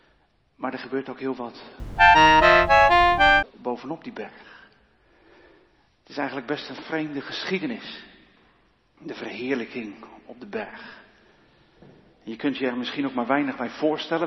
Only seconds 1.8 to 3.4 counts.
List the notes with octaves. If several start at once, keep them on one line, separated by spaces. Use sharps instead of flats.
F5 G5 A5
D#3 A#5
F3 D#5 E5
C#5 E5 G#5
F4
D4 G5